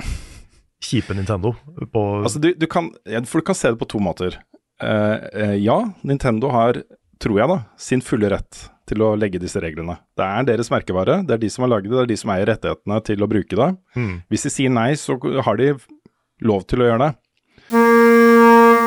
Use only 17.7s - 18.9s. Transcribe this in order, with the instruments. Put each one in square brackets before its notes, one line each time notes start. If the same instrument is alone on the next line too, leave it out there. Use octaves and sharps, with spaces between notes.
[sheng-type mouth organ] A#3